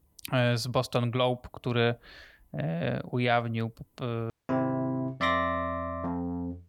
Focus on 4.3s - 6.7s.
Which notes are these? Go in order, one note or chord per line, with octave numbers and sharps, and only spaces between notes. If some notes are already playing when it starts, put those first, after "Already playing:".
G#1 C3 C4 E4
F2 D5 E5 C6 D6 A#6
F2